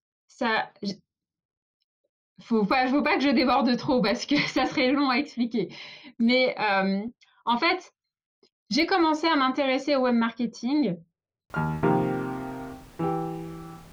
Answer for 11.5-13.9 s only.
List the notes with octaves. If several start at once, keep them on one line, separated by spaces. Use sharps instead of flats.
D#2 F6
C3 D#3 F3 A#3 C4
E3 G4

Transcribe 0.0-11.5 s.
ça, faut pas, faut pas que je déborde trop parce que ça serait long à expliquer. Mais euh, en fait, j'ai commencé à m'intéresser au web marketing